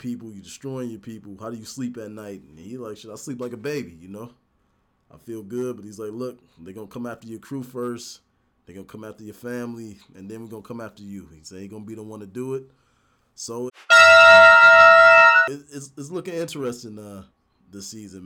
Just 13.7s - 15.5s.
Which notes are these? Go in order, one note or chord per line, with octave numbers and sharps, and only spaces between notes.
E5 A#5 E6 F6
F#6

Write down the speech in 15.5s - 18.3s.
it, it's it's looking interesting uh this season,